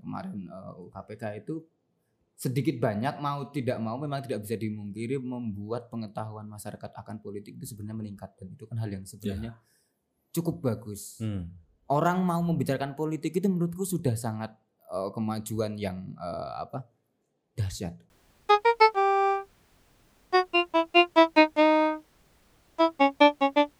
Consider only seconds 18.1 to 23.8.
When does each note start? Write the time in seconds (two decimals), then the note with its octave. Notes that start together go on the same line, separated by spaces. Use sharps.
18.50 G#4
18.65 A#4
18.81 A4
18.96 G4
20.34 F#4
20.54 F4
20.74 E4
20.95 F4
21.16 E4
21.37 D#4
21.57 D#4
22.79 E4
23.00 C#4
23.21 D4
23.41 C#4
23.56 D4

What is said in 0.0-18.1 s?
kemarin eh, KPK itu sedikit banyak mau tidak mau memang tidak bisa dimungkiri membuat pengetahuan masyarakat akan politik itu sebenarnya meningkat dan itu kan hal yang sebenarnya cukup bagus. Hmm. Orang mau membicarakan politik itu menurutku sudah sangat eh, kemajuan yang eh, apa dahsyat